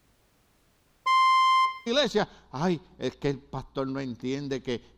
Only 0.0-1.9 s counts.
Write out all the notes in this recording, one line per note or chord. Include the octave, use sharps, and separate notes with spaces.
C6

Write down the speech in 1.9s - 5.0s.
iglesia, ay, es que el pastor no entiende que...